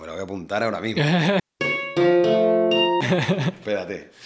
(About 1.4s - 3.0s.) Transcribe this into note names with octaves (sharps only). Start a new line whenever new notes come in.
C#5
F3
A3
A#5